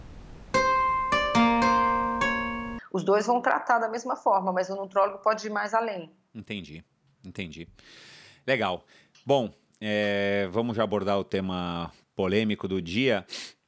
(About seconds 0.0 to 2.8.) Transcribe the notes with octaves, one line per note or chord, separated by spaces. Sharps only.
C5
D5
A#3
C5
C#5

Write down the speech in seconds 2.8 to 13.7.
Os dois vão tratar da mesma forma, mas o nutrólogo pode ir mais além. Entendi, entendi. Legal. Bom, é, vamos já abordar o tema polêmico do dia.